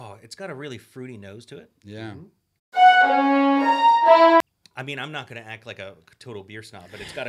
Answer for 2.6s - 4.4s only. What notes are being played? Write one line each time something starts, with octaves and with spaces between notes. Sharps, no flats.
F#5
C#4
A#5
E4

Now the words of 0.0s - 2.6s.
Oh, it's got a really fruity nose to it. Yeah. Mm-hmm.